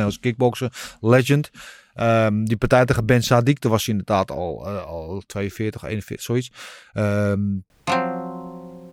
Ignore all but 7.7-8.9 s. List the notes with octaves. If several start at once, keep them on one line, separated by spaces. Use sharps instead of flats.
F3 F#3 C4